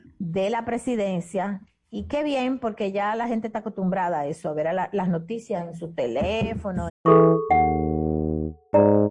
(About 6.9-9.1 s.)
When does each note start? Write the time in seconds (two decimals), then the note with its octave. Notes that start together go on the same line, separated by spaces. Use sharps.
7.06 E3 G#4 A4 C#6
7.51 D#2 F#5
8.74 G#2 D5 A#5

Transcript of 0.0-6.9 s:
de la presidencia. Y qué bien, porque ya la gente está acostumbrada a eso, a ver las noticias en su teléfono.